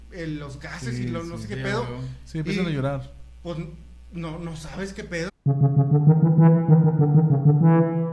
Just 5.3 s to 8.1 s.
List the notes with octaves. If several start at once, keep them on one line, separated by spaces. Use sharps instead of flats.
C#3
C#3
C#3
D3
D#3
E3
E3
D#3
D#3
D3
D#3
C#3
D3
E3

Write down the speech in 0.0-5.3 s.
eh, los gases Sí, y lo, no sé qué pedo. Sí, empiezan Y- a llorar. Pues no, no sabes qué pedo.